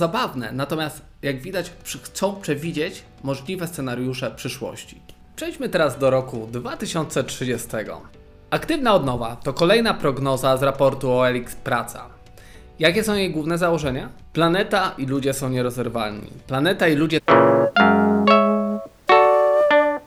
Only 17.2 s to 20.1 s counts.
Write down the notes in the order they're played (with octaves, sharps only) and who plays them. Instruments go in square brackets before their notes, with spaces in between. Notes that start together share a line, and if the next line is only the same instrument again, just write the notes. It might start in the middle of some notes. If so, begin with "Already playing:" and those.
[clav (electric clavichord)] A#2 C#3 E3 [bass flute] C#5
[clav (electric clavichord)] F#2 F5 [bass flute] G#3
[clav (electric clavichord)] C#5 E5
[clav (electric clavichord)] F#4 A4 [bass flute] D5
[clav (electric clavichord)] D4